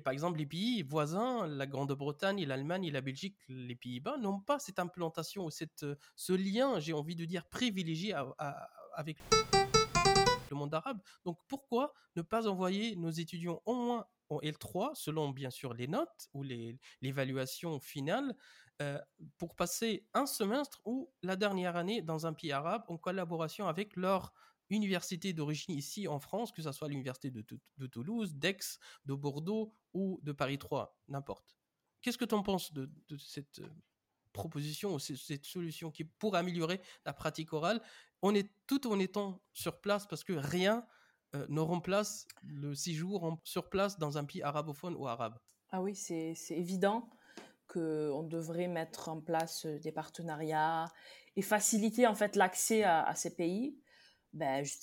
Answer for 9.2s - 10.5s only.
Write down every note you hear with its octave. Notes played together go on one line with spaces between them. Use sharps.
A4
G4
A4
F4
G4
G4
B4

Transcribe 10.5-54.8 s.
le monde arabe. Donc pourquoi ne pas envoyer nos étudiants au moins en L3, selon bien sûr les notes ou l'évaluation finale, euh, pour passer un semestre ou la dernière année dans un pays arabe en collaboration avec leur universités d'origine ici en France, que ce soit l'université de, Toulouse, d'Aix, de Bordeaux ou de Paris 3, n'importe. Qu'est-ce que tu en penses de, cette euh, proposition ou cette solution qui pour améliorer la pratique orale? On est, tout en étant sur place parce que rien euh, ne remplace le séjour sur place dans un pays arabophone ou arabe. Ah oui, c'est évident qu'on devrait mettre en place euh, des partenariats et faciliter en fait l'accès à, ces pays ben,